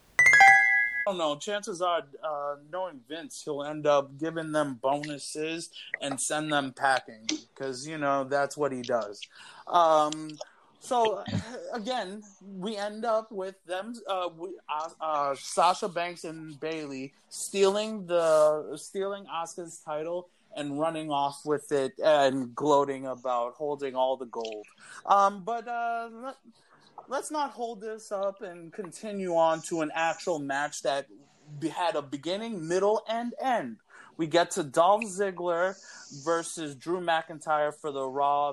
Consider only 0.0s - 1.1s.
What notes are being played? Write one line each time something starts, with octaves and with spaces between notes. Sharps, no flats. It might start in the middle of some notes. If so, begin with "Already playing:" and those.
B6
C7
G#6
G5
B6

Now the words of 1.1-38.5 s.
don't know. Chances are, uh, knowing Vince, he'll end up giving them bonuses and send them packing because you know that's what he does. Um, so again, we end up with them, uh, we, uh, uh, Sasha Banks and Bayley stealing the stealing Asuka's title and running off with it and gloating about holding all the gold. Um, but uh, let- let's not hold this up and continue on to an actual match that had a beginning, middle, and end. We get to Dolph Ziggler versus Drew McIntyre for the Raw